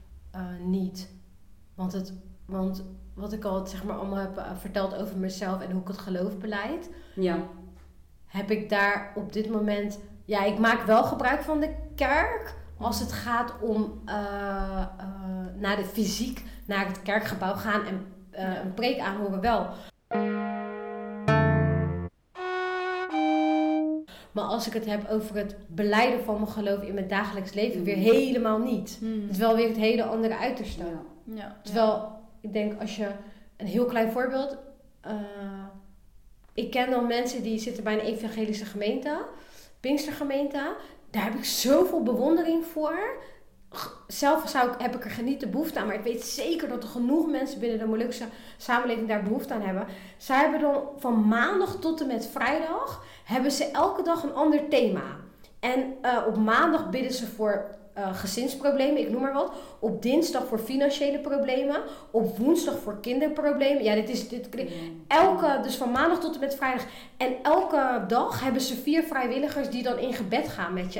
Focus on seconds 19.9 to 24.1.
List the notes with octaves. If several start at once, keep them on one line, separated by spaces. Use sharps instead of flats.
G#3 A#4 F5
F2 D3 A3
F#4
D#4 G5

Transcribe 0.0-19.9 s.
eh, niet. Want, het, want wat ik al zeg maar, allemaal heb eh, verteld over mezelf en hoe ik het geloof beleid, Ja. heb ik daar op dit moment. Ja, ik maak wel gebruik van de kerk als het gaat om eh, eh, naar de fysiek, naar het kerkgebouw gaan en eh, een preek aanhoren wel.